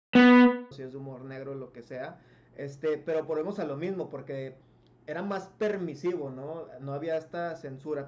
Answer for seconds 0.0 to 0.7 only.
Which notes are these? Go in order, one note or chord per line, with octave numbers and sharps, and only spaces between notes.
B3